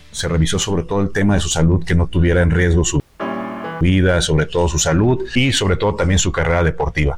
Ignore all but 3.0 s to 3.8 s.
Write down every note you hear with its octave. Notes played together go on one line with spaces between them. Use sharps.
A#1 A#2 G3 C#4 E4
E3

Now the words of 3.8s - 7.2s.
vida, sobre todo su salud y sobre todo también su carrera deportiva.